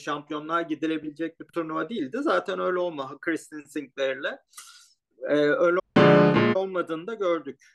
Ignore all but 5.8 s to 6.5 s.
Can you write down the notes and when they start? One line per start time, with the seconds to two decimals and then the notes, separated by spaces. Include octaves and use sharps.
5.96 D2 D3 F3 G#3 D5
6.34 A#2 G#3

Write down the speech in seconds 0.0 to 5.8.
şampiyonluğa gidilebilecek bir turnuva değildi. Zaten öyle olma. Kristen Sinclair'le e, öyle